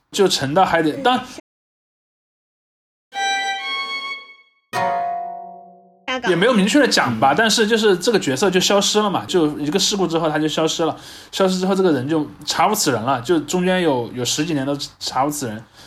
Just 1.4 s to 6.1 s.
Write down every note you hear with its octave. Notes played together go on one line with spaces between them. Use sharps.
G5 B6
C#6
F#3 F4 F#4 B4 D#5